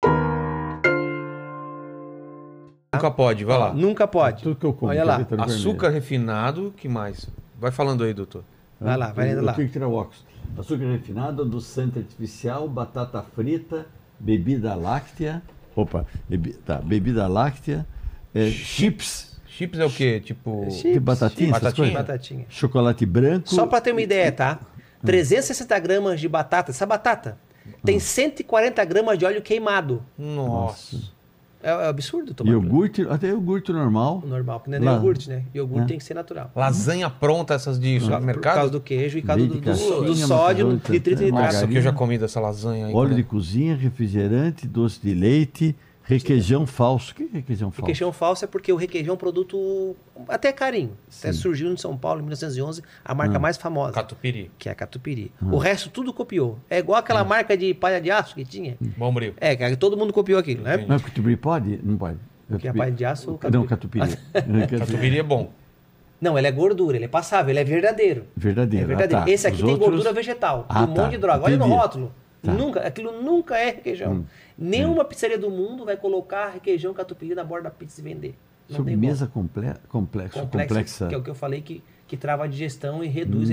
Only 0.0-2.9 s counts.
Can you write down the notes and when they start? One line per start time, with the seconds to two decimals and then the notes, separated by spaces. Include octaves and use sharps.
0.03 D#2 B3 A#4 B5
0.84 D3 F4 C5 F6 C7